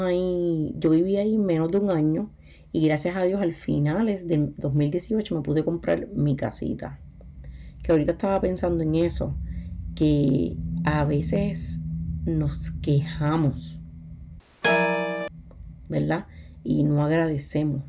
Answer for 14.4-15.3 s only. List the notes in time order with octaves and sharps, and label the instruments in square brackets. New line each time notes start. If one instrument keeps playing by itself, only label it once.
[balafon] F3 F#3 [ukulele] E4 A#4 [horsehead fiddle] D5 [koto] G#5